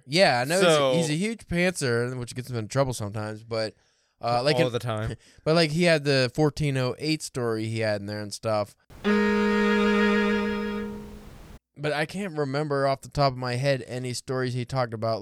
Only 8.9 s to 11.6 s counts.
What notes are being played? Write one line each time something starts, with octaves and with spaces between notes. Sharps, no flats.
G#3 A#4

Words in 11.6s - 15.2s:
But I can't remember off the top of my head any stories he talked about